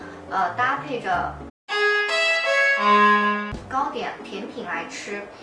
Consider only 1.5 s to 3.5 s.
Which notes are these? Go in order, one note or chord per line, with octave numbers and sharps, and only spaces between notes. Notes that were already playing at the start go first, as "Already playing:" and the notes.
G#4
E5
C#5
G#3